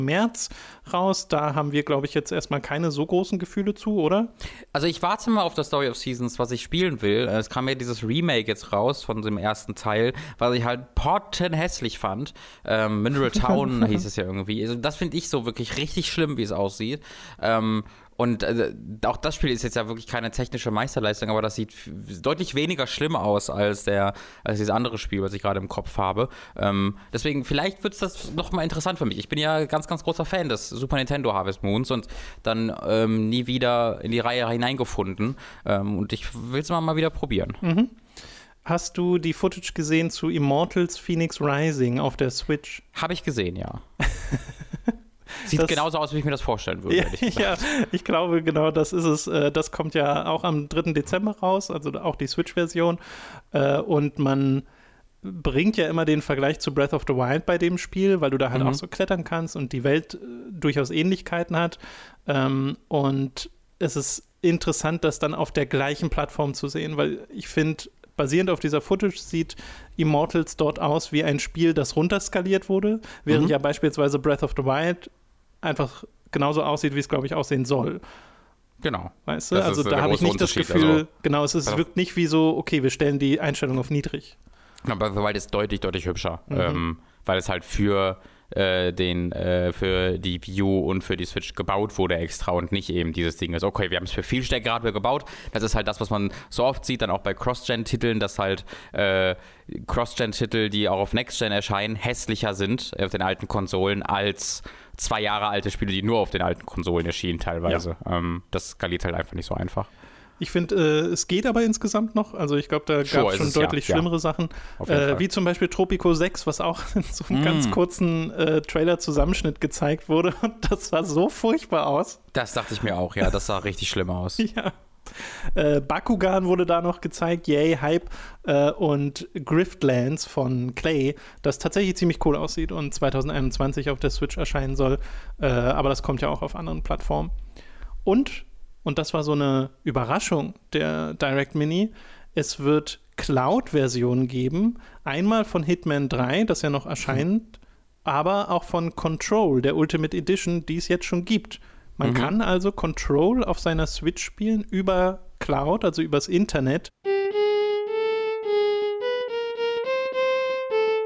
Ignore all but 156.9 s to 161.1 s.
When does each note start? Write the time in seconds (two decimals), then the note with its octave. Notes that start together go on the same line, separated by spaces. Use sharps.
157.05 G4
157.33 G#4
157.90 A4
158.45 G#4
159.02 B4
159.30 A#4
159.57 A#4
159.86 C5
160.14 C5
160.71 A4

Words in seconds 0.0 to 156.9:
März raus. Da haben wir, glaube ich, jetzt erstmal keine so großen Gefühle zu, oder? Also ich warte mal auf das Story of Seasons, was ich spielen will. Es kam ja dieses Remake jetzt raus von dem ersten Teil, was ich halt hässlich fand. Ähm, Mineral Town hieß es ja irgendwie. Also das finde ich so wirklich richtig schlimm, wie es aussieht. Ähm, und äh, auch das Spiel ist jetzt ja wirklich keine technische Meisterleistung, aber das sieht deutlich weniger schlimm aus als der als dieses andere Spiel, was ich gerade im Kopf habe. Ähm, deswegen, vielleicht wird es das nochmal interessant für mich. Ich bin ja ganz, ganz großer Fan des Super Nintendo Harvest Moons und dann ähm, nie wieder in die Reihe hineingefunden. Ähm, und ich will es mal, mal wieder probieren. Mhm. Hast du die Footage gesehen zu Immortals Phoenix Rising auf der Switch? Habe ich gesehen, ja. Sieht das, genauso aus, wie ich mir das vorstellen würde. Ja, ja, ich glaube, genau das ist es. Äh, das kommt ja auch am 3. Dezember raus, also auch die Switch-Version. Äh, und man bringt ja immer den Vergleich zu Breath of the Wild bei dem Spiel, weil du da halt mhm. auch so klettern kannst und die Welt äh, durchaus Ähnlichkeiten hat. Ähm, und es ist interessant, das dann auf der gleichen Plattform zu sehen, weil ich finde, basierend auf dieser Footage sieht Immortals dort aus wie ein Spiel, das runterskaliert wurde, während mhm. ja beispielsweise Breath of the Wild einfach genauso aussieht, wie es, glaube ich, aussehen soll. Genau. Weißt du? Das also da habe ich nicht das Gefühl, also, genau, es, ist, also, wirkt nicht wie so, okay, wir stellen die Einstellung auf niedrig. The Wild ist deutlich, deutlich hübscher, mhm. ähm, weil es halt für äh, den äh, für die Wii U und für die Switch gebaut wurde extra und nicht eben dieses Ding ist, okay, wir haben es für viel Stärke gebaut. Das ist halt das, was man so oft sieht, dann auch bei Cross-Gen-Titeln, dass halt äh, Cross-Gen-Titel, die auch auf Next-Gen erscheinen, hässlicher sind auf den alten Konsolen als zwei Jahre alte Spiele, die nur auf den alten Konsolen erschienen teilweise. Ja. Ähm, das skaliert halt einfach nicht so einfach. Ich finde, äh, es geht aber insgesamt noch. Also ich glaube, da gab es schon deutlich ja, schlimmere ja. Sachen. Äh, wie zum Beispiel Tropico 6, was auch in so einem mm. ganz kurzen äh, Trailer-Zusammenschnitt gezeigt wurde. Und das sah so furchtbar aus. Das dachte ich mir auch, ja. Das sah richtig schlimm aus. Ja. Äh, Bakugan wurde da noch gezeigt, yay, Hype äh, und Griftlands von Clay, das tatsächlich ziemlich cool aussieht und 2021 auf der Switch erscheinen soll, äh, aber das kommt ja auch auf anderen Plattformen. Und und das war so eine Überraschung der Direct Mini. Es wird Cloud-Versionen geben. Einmal von Hitman 3, das ja noch erscheint, mhm. aber auch von Control, der Ultimate Edition, die es jetzt schon gibt. Man mhm. kann also Control auf seiner Switch spielen über Cloud, also übers Internet,